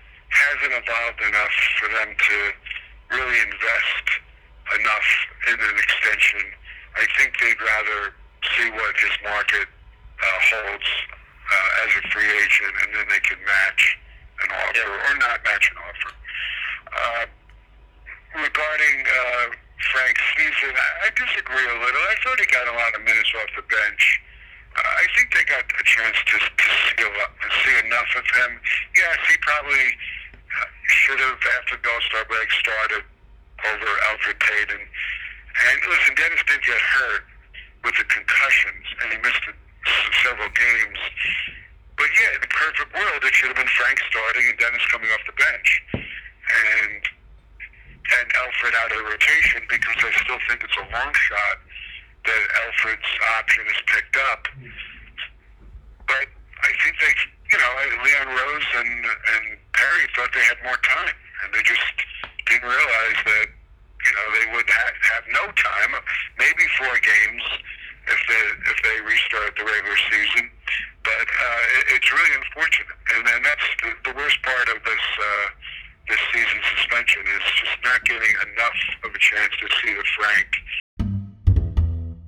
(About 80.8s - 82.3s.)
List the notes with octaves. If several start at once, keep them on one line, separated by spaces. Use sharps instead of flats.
G2
F#2
E2
E2